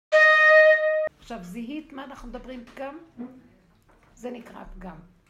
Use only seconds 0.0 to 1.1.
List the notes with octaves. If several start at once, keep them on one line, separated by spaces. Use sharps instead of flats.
D#5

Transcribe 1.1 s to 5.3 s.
עכשיו, זיהית מה אנחנו מדברים? פגם? זה נקרא פגם.